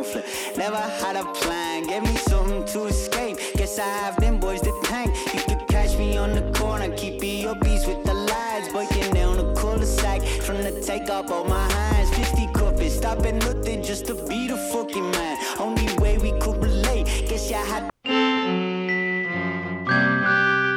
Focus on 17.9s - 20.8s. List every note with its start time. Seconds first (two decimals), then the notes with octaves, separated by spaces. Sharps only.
18.06 C4 A4 F7
18.46 F#3
18.89 B6
19.27 F#2 F3
19.87 C3 G3 A#3 D6 G6 G#6
20.26 G4 F#6 G6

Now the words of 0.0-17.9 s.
flip. Never had a plan, gave me something to escape. Guess I have them boys the tank. You could catch me on the corner, keep your upbeats with the lads. Biking down the cul-de-sac, from the take up all my hands. 50 cup it, stopping nothing just to be the fucking man. Only way we could relate, Guess you had